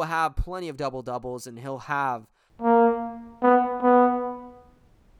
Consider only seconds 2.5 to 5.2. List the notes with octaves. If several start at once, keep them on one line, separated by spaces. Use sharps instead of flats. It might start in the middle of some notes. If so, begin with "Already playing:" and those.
A#3
B3
B3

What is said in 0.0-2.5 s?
have plenty of double doubles and he'll have